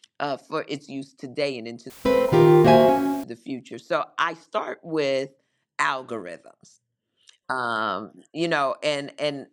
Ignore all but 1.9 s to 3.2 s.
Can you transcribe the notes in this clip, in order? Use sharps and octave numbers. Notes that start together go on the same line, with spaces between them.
A3 C4 B4
D#3 F4 G4 A#4
A#3 F#4 C5 E5 G#5
C#4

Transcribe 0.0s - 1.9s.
uh, for its use today and into